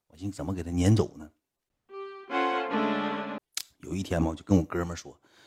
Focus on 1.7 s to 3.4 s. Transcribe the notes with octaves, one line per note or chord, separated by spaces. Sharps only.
G4
C#4 F4 A4 C5 F#5
D3 G#3 A3 C#4 D4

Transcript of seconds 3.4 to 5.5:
有一天嘛，我就跟我哥们说，